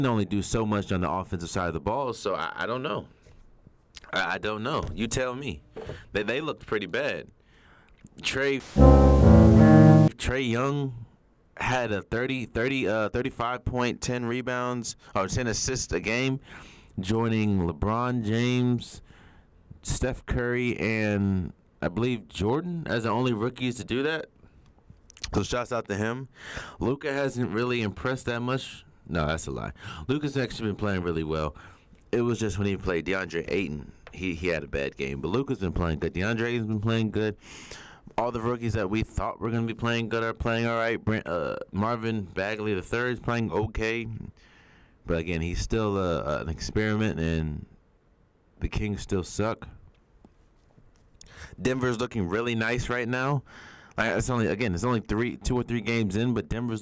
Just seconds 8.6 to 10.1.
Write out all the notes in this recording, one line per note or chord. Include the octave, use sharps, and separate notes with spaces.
C#2 C4
E2 A2
A2 D#3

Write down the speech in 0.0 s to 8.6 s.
only do so much on the offensive side of the ball. So I, I don't know. I, I, don't know. You tell me. They they looked pretty bad. Trey